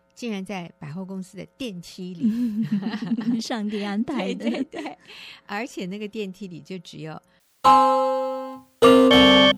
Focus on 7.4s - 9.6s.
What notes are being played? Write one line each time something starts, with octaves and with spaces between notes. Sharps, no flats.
C4 G#5 C6 E6
C3 F4 A#4 D6 F7
C2 D3 D5 C#6 G6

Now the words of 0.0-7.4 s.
竟然在百货公司的电梯里，上帝安排的， 对对对，而且那个电梯里就只有